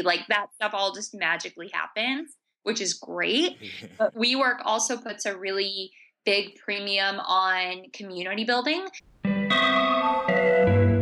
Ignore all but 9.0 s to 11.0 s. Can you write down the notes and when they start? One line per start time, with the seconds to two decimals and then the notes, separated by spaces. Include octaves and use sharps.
9.25 G3 B4
9.50 B3 C4 C5 E5 C#6 D#6
10.02 A5
10.28 F#3 B4 E5 F5
10.67 G2 A#3 E4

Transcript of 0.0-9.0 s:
Like that stuff all just magically happens, which is great. But WeWork also puts a really big premium on community building.